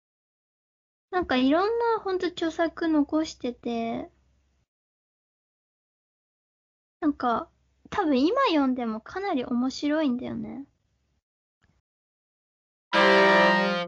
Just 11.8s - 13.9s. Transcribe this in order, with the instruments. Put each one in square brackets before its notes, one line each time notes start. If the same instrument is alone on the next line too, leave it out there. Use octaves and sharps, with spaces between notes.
[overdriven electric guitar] F3 [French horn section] G3 [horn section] E4 C5 D5 [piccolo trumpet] A#5